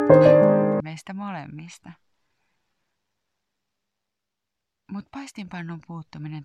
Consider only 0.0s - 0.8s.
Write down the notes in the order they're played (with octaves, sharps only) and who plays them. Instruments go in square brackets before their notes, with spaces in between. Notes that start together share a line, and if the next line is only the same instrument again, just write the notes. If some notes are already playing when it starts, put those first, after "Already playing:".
Already playing: [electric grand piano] D4 G#4
[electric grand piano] D#3 [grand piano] C5
[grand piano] D5
[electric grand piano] G#3